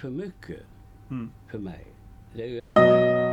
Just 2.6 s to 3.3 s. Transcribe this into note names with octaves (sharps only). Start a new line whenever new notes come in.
B2 F#3 D#5